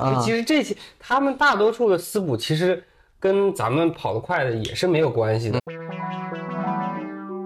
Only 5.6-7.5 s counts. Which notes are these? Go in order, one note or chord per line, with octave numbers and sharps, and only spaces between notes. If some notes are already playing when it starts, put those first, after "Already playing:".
E3 B4
E3
F#3
E3 F#5 B5
F#3
E4 B4
B3
G3
A3 F#5 B5
G3
A3
G3 D#4
F#4